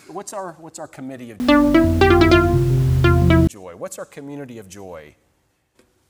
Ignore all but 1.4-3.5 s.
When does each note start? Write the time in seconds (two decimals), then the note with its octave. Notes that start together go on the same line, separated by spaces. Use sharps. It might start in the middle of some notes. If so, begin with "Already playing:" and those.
Already playing: B3
1.48 G1 D4
1.67 G1
1.74 E4
1.84 F2
2.00 G1 G4
2.10 F4
2.19 G1 E4
2.31 G1 F4
2.53 C3
2.70 C3
2.87 E2
3.04 E2 F4
3.22 F3
3.30 E4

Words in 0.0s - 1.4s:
what's, our, what's our committee of